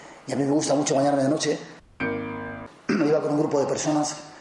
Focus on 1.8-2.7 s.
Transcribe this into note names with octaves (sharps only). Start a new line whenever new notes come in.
G#1 A#3 G6 C#7 D7